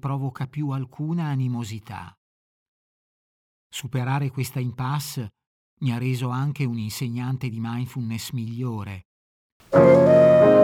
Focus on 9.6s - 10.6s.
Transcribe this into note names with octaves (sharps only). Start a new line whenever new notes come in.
F#2 C#3 F3 A#3 C#5
C5
C#5
D#5
A#2 G#3 C4 D#4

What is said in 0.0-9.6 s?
provoca più alcuna animosità. Superare questa impasse mi ha reso anche un insegnante di mindfulness migliore.